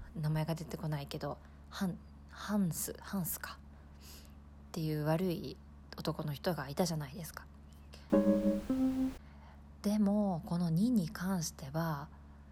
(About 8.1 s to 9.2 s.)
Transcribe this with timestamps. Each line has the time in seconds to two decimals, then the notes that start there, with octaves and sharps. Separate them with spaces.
8.12 G3 G#3 D#4 C#5
8.70 C4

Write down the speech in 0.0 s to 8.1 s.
名前が出てこないけどハンハンスハンスかっていう悪い男の人がいたじゃないですか。